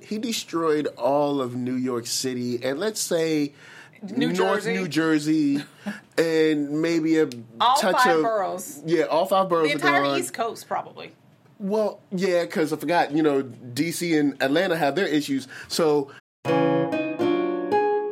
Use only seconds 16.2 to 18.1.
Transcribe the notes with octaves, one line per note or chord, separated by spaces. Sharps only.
C#3 E3
D#4
F#3 D4 F4
G#4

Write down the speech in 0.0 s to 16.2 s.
true. He destroyed all of New York City, and let's say New North Jersey. New Jersey, and maybe a All touch five of boroughs. Yeah, all five boroughs. The are entire gone. East Coast, probably. Well, yeah, because I forgot. You know, DC and Atlanta have their issues, so